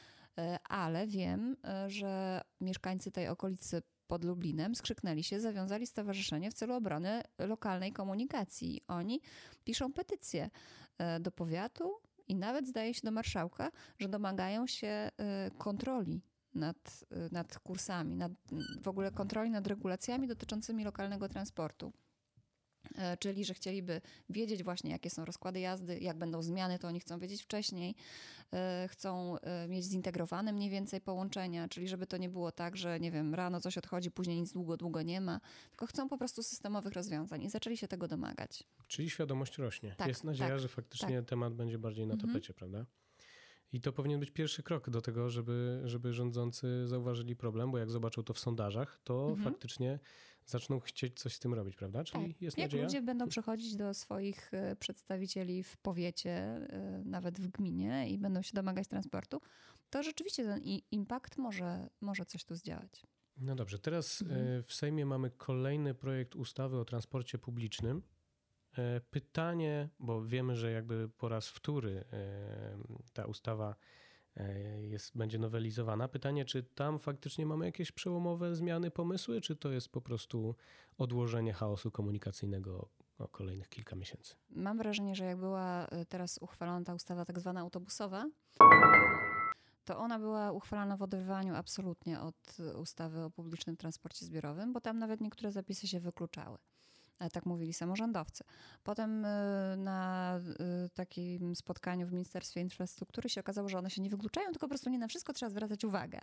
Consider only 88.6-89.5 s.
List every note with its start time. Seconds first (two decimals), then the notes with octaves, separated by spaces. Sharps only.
88.61 C#6
88.72 B6
88.83 E6
88.94 C7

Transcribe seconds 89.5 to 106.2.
to ona była uchwalana w oderwaniu absolutnie od ustawy o publicznym transporcie zbiorowym, bo tam nawet niektóre zapisy się wykluczały. E, tak mówili samorządowcy. Potem e, na e, takim spotkaniu w Ministerstwie Infrastruktury się okazało, że one się nie wykluczają, tylko po prostu nie na wszystko trzeba zwracać uwagę.